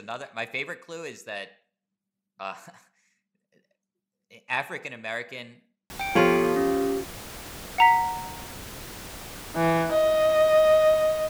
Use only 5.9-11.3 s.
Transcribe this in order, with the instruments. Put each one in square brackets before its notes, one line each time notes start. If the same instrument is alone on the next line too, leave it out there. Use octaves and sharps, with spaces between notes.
[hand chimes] G5 D7
[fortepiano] F3 [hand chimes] B3 A4 C6 [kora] F4 C#5 [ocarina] G4
[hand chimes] C#4
[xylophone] F#5 A#5 B6
[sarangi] E3
D#5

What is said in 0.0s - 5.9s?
Another my favorite clue is that uh, African American